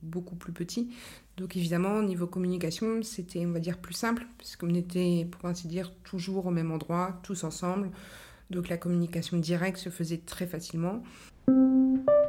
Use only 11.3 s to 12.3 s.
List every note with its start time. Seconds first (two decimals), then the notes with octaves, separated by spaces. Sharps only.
11.48 C4
12.08 D5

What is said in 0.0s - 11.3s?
beaucoup plus petit. Donc, évidemment, au niveau communication, c'était, on va dire, plus simple, puisqu'on était, pour ainsi dire, toujours au même endroit, tous ensemble. Donc, la communication directe se faisait très facilement.